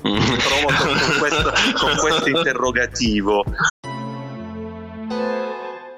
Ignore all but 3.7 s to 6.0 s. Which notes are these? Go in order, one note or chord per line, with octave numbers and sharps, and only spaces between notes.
C3 A3 C#4 F4 B5
F2
B3 F#4 C5 G#5 A5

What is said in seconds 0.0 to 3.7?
trovo con, questo, con, questo, interrogativo.